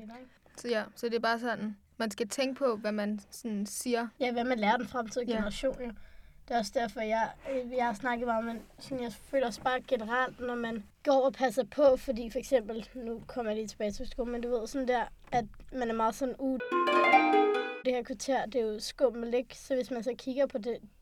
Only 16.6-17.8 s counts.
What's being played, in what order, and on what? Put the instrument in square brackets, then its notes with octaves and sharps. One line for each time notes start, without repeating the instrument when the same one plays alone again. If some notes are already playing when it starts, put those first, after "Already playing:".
Already playing: [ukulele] B4
F4
D5
F4 D#5
F5
D#4 G5
G#4
B4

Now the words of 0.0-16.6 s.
senere, ikke? Så ja, så det er bare sådan, man skal tænke på, hvad man sådan siger. Ja, hvad man lærer den fremtidige Ja. generation, jo. Det er også derfor, jeg, øh, jeg har snakket meget om, men sådan, jeg føler også bare generelt, når man går og passer på, fordi for eksempel, nu kommer jeg lige tilbage til skole, men du ved sådan der, at man er meget sådan, uh,